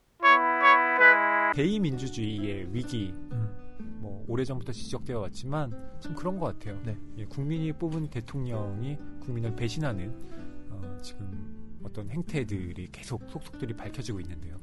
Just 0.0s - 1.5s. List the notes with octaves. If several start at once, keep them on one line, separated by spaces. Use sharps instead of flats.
B3 E4 C#5
C#5
G#3 E4 B4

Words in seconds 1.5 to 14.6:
대의민주주의의 위기, 음, 뭐 오래전부터 지적되어 왔지만 참 그런 것 같아요. 네. 예, 국민이 뽑은 대통령이 국민을 배신하는 어, 지금 어떤 행태들이 계속 속속들이 밝혀지고 있는데요.